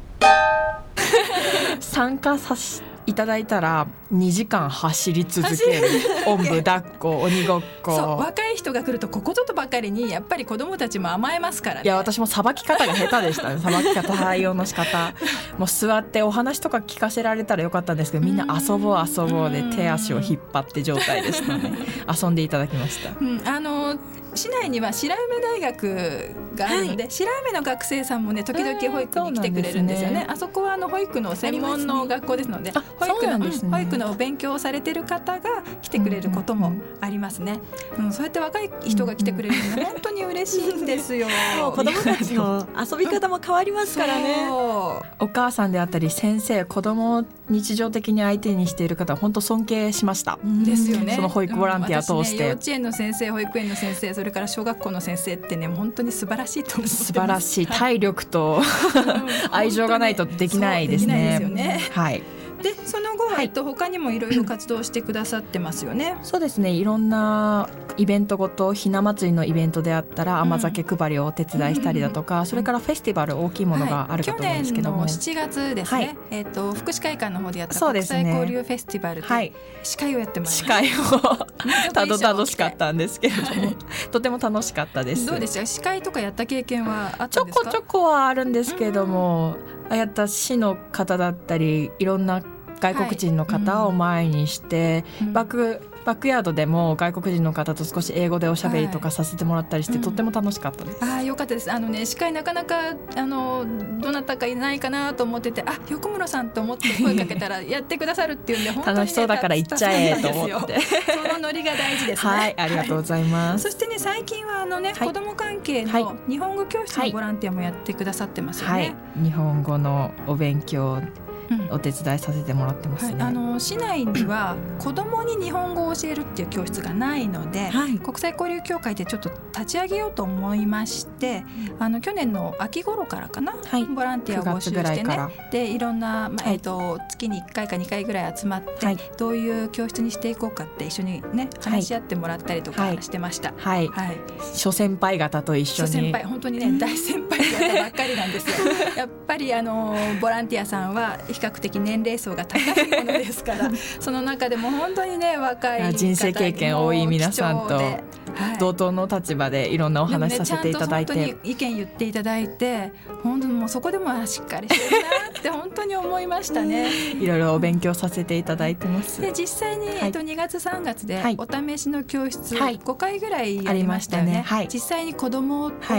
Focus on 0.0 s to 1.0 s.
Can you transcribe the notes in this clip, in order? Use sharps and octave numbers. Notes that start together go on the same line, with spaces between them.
D#5 G5 A5